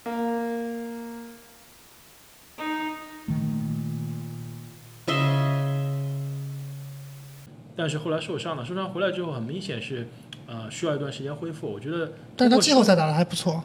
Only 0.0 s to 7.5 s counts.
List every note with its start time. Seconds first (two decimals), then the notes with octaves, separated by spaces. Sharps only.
0.06 A#3
2.58 D#4
3.28 A#2 D#3 A3
5.08 C#3 D#5 E5 C6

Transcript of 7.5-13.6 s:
但是后来受伤了，受伤回来之后很明显是呃需要一段时间恢复。我觉得，但是他季后赛打的还不错。